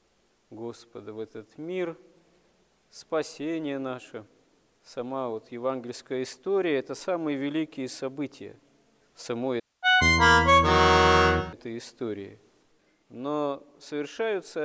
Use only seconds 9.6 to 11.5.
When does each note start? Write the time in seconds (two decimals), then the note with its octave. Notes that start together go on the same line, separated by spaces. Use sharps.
9.84 F#5
10.01 E2 C6
10.20 A#3 B5
10.47 C#5
10.64 D#3 F#3